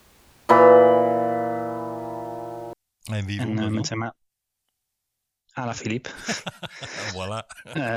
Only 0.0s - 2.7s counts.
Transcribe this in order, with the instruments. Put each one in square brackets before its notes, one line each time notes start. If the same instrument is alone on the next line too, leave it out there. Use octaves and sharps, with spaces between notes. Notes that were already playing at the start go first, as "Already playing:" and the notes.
[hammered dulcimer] A#2 E3 B5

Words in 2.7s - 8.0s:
En wie En met zijn Alain Philippe. Voilà.